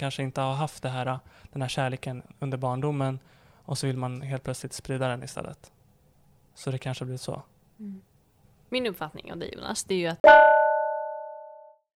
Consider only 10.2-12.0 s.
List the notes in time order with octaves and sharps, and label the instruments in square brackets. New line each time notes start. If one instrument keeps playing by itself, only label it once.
[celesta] D5 D#5 A5 F#6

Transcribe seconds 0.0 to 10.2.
kanske inte har haft det här, den här kärleken under barndomen och så vill man helt plötsligt sprida den istället. Så det kanske blir så. Mm. Min uppfattning av dig Jonas, det är ju att